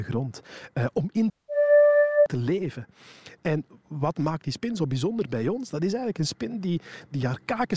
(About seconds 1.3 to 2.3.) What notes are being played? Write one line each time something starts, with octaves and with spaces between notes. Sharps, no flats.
D5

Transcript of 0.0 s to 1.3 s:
grond. eh, om in